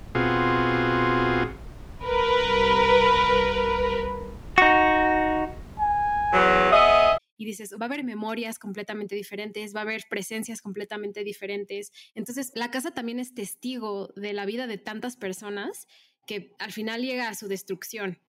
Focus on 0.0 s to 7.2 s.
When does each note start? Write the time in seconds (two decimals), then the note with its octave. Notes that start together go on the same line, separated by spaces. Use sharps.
0.15 B2 C4 F4 F#4 G#4
2.05 C2 A#4 B4
4.58 D#4 F#4
5.80 G#5
6.33 E2 F#3
6.72 B3 G#4 D#5 E5